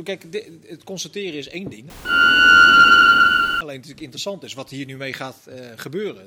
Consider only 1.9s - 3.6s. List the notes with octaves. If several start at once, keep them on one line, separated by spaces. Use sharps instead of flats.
F6 F#6